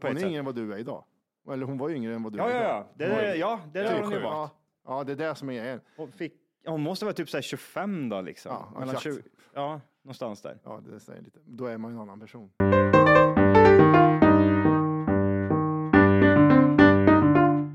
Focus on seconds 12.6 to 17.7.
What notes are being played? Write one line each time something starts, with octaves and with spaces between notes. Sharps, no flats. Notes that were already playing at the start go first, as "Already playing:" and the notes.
Already playing: G2
C5
D#3 C5
D5
C5
G2
A4
G4
D#3
F4
G2 D#4
D#3
G2
D#3
G2 D4
D4
D3
C4
G2 D4
D#4
D3
F4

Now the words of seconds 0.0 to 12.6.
på Hon ett är sätt. yngre än vad du är idag. Eller hon var yngre än vad du Ja, är ja, idag. ja. Det, Hon är- ja, det har hon ju varit. Ja, ja, det är det som är grejen. Hon, fick, ja, hon måste vara typ så här 25 då liksom. Ja, Mellan exakt. 20, ja, någonstans där. Ja, det säger lite. Då är man ju en annan person.